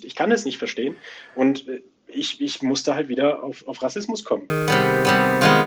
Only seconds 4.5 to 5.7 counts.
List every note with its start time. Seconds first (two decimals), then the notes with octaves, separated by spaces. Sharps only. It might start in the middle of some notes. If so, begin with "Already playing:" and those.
Already playing: D#3 G#4
4.68 C3 G3 B3
5.05 C3 G3 B3
5.41 D#3 G#3 B3 F4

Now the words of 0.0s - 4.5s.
Ich kann es nicht verstehen. Und äh, ich, ich muss da halt wieder auf, auf Rassismus kommen.